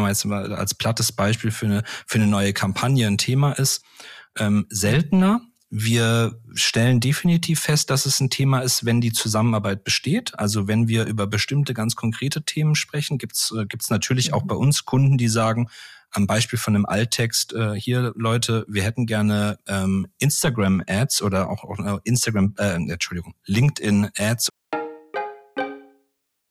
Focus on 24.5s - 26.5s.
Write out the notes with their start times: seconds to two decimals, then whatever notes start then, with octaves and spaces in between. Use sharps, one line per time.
24.73 D#4 A#4 D#5 G#5
25.14 G#4 C5 F5 G#5
25.57 C#4 G#4 C5 G5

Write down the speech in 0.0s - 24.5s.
mal jetzt mal als plattes Beispiel für eine, für eine neue Kampagne ein Thema ist, ähm, seltener. Wir stellen definitiv fest, dass es ein Thema ist, wenn die Zusammenarbeit besteht. Also wenn wir über bestimmte ganz konkrete Themen sprechen, gibt's äh, gibt's natürlich auch bei uns Kunden, die sagen, am Beispiel von einem Alttext, äh, hier Leute, wir hätten gerne ähm, Instagram-Ads oder auch, auch äh, Instagram, äh, Entschuldigung, LinkedIn-Ads